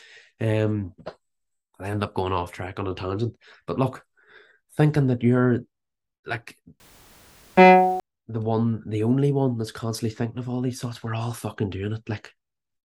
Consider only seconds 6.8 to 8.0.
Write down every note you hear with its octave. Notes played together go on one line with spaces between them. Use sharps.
F#3